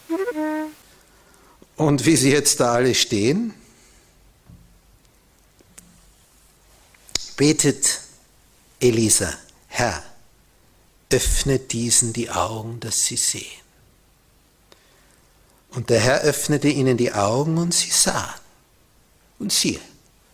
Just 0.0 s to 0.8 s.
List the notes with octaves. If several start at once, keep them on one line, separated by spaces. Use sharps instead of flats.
E4
G4
B4
D#4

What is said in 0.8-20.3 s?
Und wie sie jetzt da alle stehen, betet Elisa, Herr, öffne diesen die Augen, dass sie sehen. Und der Herr öffnete ihnen die Augen und sie sahen. Und siehe,